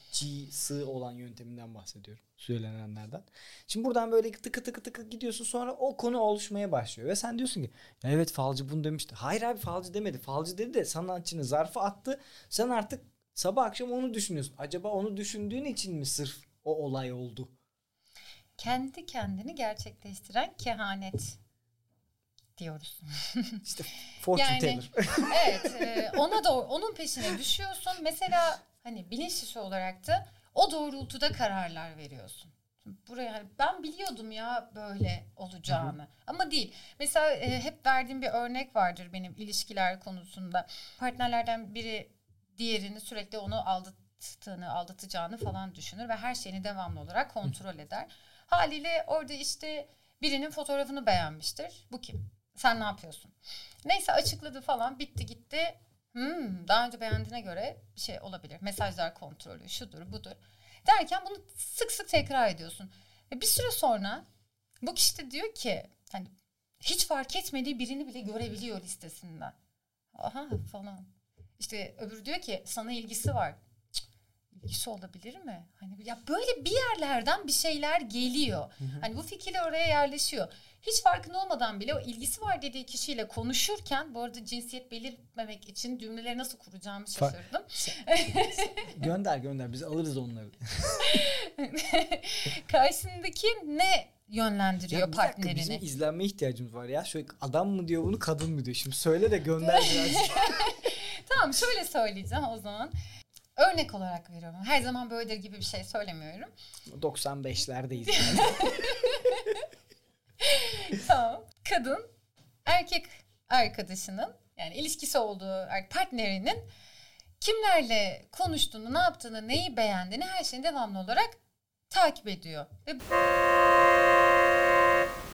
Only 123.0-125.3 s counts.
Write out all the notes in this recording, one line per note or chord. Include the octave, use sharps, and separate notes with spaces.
F4 C5 C#5 D#5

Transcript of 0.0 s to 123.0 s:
çiğ, sığ olan yönteminden bahsediyorum. Söylenenlerden. Şimdi buradan böyle tıkı tıkı tıkı gidiyorsun sonra o konu oluşmaya başlıyor. Ve sen diyorsun ki ya evet falcı bunu demişti. Hayır abi falcı demedi. Falcı dedi de sanatçının zarfı attı. Sen artık sabah akşam onu düşünüyorsun. Acaba onu düşündüğün için mi sırf o olay oldu? Kendi kendini gerçekleştiren kehanet diyoruz. İşte fortune Yani- teller. evet, e, ona da onun peşine düşüyorsun. Mesela hani bilinç dışı olarak da o doğrultuda kararlar veriyorsun. Buraya hani ben biliyordum ya böyle olacağını. Ama değil. Mesela e, hep verdiğim bir örnek vardır benim ilişkiler konusunda. Partnerlerden biri diğerini sürekli onu aldattığını, aldatacağını falan düşünür ve her şeyini devamlı olarak kontrol eder. Haliyle orada işte birinin fotoğrafını beğenmiştir. Bu kim? Sen ne yapıyorsun? Neyse açıkladı falan bitti gitti. Hmm, daha önce beğendiğine göre bir şey olabilir. Mesajlar kontrolü şudur budur. Derken bunu sık sık tekrar ediyorsun. Ve bir süre sonra bu kişi de diyor ki hani hiç fark etmediği birini bile görebiliyor listesinden. Aha falan. İşte öbürü diyor ki sana ilgisi var. İlgisi olabilir mi? Hani ya böyle bir yerlerden bir şeyler geliyor. Hani bu fikirler oraya yerleşiyor. Hiç farkında olmadan bile o ilgisi var dediği kişiyle konuşurken bu arada cinsiyet belirtmemek için cümleleri nasıl kuracağımı şaşırdım. gönder gönder biz alırız onları. Karşısındaki ne yönlendiriyor Ya bir dakika partnerini? bizim izlenme ihtiyacımız var ya. Şöyle adam mı diyor bunu kadın mı diyor. Şimdi söyle de gönder biraz. Tamam şöyle söyleyeceğim o zaman. Örnek olarak veriyorum. Her zaman böyledir gibi bir şey söylemiyorum. 95'lerdeyiz yani. tamam. Kadın erkek arkadaşının yani ilişkisi olduğu er- partnerinin kimlerle konuştuğunu, ne yaptığını, neyi beğendiğini her şeyini devamlı olarak takip ediyor. Ve